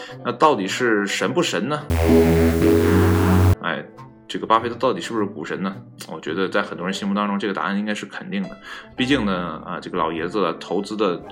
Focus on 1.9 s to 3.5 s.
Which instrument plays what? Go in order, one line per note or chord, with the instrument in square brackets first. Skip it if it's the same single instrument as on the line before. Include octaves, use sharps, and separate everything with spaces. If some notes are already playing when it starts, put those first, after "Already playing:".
Already playing: [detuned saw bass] E2
[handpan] B3 E4 G#4
[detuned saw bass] F#2 [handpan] B3 E4 G#4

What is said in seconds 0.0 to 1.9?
那到底是神不神呢？